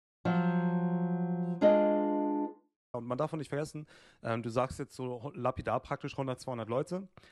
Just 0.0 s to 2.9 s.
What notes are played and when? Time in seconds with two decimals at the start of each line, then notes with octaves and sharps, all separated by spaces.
0.25 F3 F#3
1.61 G#3 D4 F4 G#4 B4 D#5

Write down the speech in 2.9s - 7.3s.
Und man darf auch nicht vergessen, ähm, du sagst jetzt so lapidar praktisch 100, 200 Leute